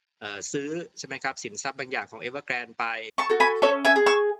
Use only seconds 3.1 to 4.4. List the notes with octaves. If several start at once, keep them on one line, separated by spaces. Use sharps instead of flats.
A5 C#6
F#4 A4
G#5 B5
C#4 A4 C#5
E5 G#5
G#4
C#6 E6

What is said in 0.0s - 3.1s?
ซื้อใช่ไหมครับสินทรัพย์บางอย่างของ Evergrande ไป